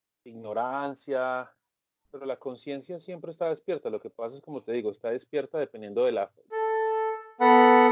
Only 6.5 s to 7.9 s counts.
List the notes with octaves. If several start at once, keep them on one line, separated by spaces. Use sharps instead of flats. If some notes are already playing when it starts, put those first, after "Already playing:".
A4
B3 A4 F#5 B5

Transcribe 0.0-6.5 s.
ignorancia, pero la conciencia siempre está despierta. Lo que pasa es, como te digo, está despierta dependiendo de la,